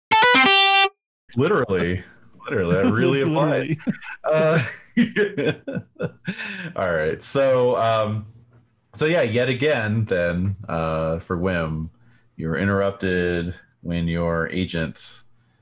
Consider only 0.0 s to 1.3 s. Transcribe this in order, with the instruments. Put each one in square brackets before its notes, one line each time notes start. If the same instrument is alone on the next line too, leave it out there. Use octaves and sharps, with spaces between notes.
[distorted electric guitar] A4
B4
C4
G4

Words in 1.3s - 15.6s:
Literally. Literally. That really applies. Uh, all right. So, um, so yeah, yet again, then uh, for WHiM, you're interrupted when your agent